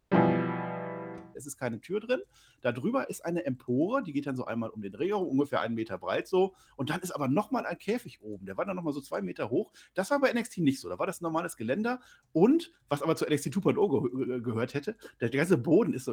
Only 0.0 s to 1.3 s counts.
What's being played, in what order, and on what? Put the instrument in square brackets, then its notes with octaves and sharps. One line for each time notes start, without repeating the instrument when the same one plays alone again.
[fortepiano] B2 E3 F3 G3